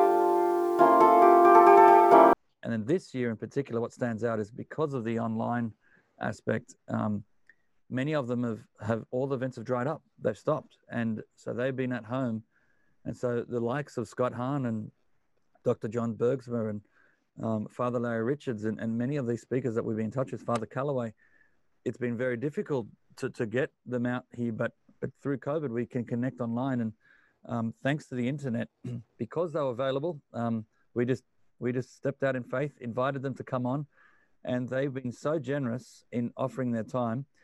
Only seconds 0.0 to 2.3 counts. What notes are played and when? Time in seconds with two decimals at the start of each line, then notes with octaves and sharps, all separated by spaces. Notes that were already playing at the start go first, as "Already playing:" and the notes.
Already playing: G3 D4 F4 G4 A4
0.79 A#3 C#4 E4 F4
1.00 F4 A4
1.22 G4
1.45 G4
1.55 A4
1.66 G4
1.77 A4
1.88 G4
2.11 G3 A#3 C#4 E4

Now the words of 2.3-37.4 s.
And then this year in particular, what stands out is because of the online aspect, um, many of them have, have all the events have dried up. They've stopped. And so they've been at home. And so the likes of Scott Hahn and Dr. John Bergsma and um, Father Larry Richards and, and many of these speakers that we've been in touch with, Father Calloway, it's been very difficult to, to get them out here, but, but through COVID, we can connect online. And um, thanks to the internet, because they were available, um, we just we just stepped out in faith, invited them to come on, and they've been so generous in offering their time.